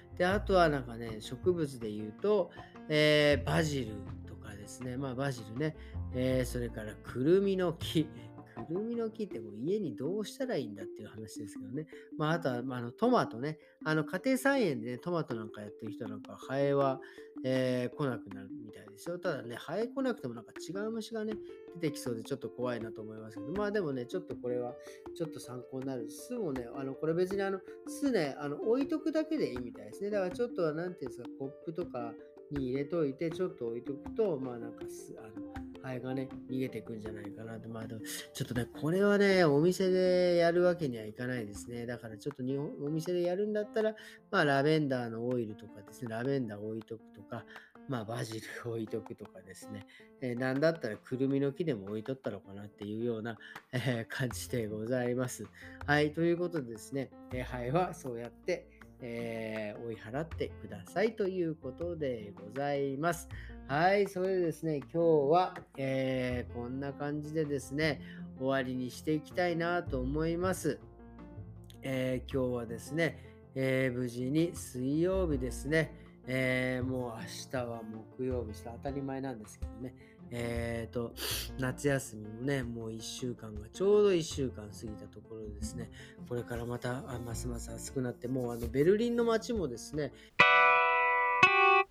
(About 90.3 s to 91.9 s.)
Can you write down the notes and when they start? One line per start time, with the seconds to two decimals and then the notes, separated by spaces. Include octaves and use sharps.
90.40 B4 D5 E5 F#5
91.43 F#4 G4